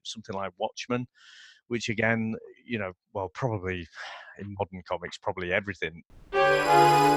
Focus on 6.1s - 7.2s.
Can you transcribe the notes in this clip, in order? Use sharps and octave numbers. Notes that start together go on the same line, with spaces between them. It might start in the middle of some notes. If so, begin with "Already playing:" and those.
D3 G4 B4 C#5 D#7
F4 G#4 G#5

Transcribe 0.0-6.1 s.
something like Watchmen, which again, you know, well, probably in modern comics, probably everything,